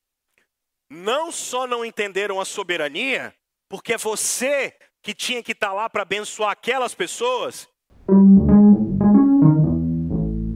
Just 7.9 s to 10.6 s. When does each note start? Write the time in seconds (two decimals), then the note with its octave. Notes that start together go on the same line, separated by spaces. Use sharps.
8.08 G3
8.37 D2
8.48 G#3
8.72 A2
8.87 G1
9.00 G#3
9.14 C#4
9.42 D#3
9.63 E2
10.10 A1